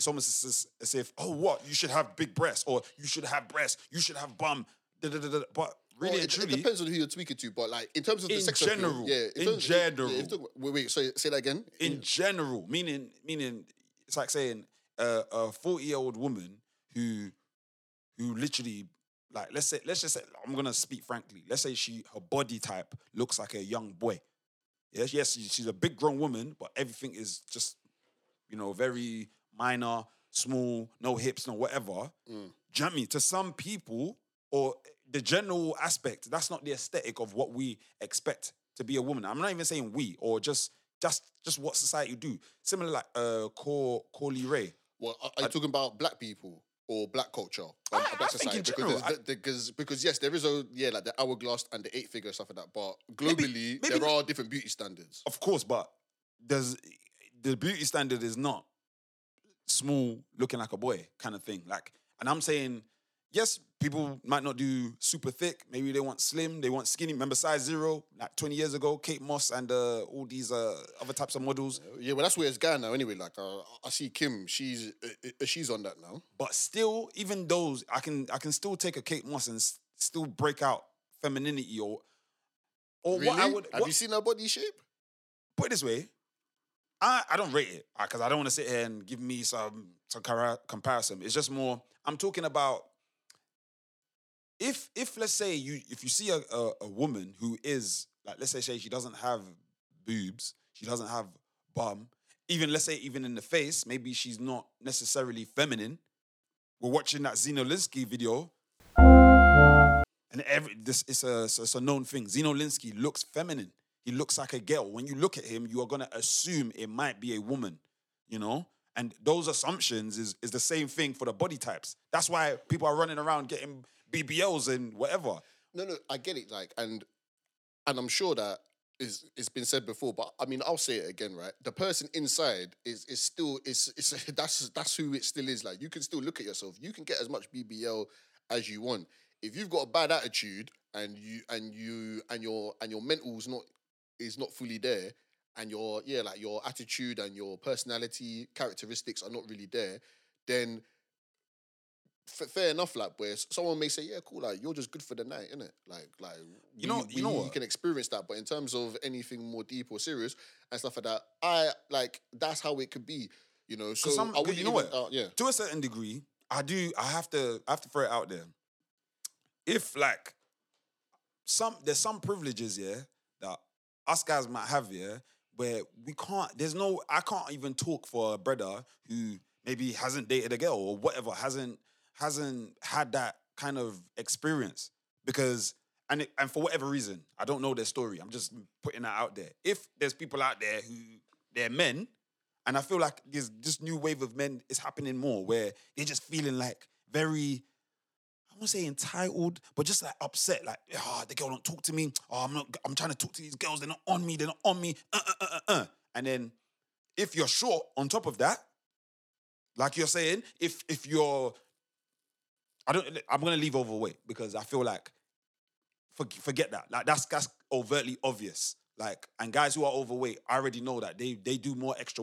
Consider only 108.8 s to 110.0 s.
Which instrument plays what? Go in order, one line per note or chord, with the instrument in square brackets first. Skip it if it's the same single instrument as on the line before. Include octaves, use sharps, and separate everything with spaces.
[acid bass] C#2 [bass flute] C4 [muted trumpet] F5
[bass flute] D3